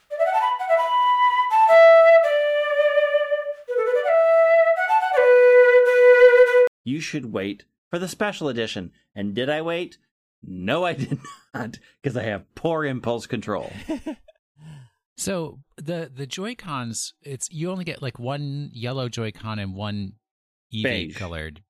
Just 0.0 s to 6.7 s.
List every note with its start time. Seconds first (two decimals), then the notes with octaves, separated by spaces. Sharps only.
0.11 D5
0.19 E5
0.26 F#5
0.34 A5
0.41 B5
0.59 F#5
0.69 E5
0.78 B5
1.50 A5
1.68 E5
2.23 D5
3.68 B4
3.77 A4
3.86 B4
3.95 D5
4.04 F#5
4.08 E5
4.76 F#5
4.89 A5
5.01 F#5
5.13 D5
5.17 B4
5.85 B4
6.46 B4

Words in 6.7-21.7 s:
you should wait for the special edition. And did I wait? No, I did not, because I have poor impulse control. So the the Joy Cons, it's you only get like one yellow Joy Con and one Eevee Beige. colored